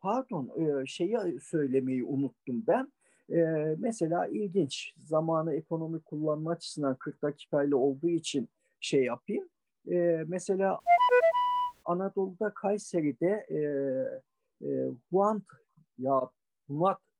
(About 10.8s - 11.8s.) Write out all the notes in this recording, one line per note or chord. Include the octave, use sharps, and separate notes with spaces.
F5
B5
B4
E5
B5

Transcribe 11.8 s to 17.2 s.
Anadolu'da Kayseri'de e, e, Huant ya Hunat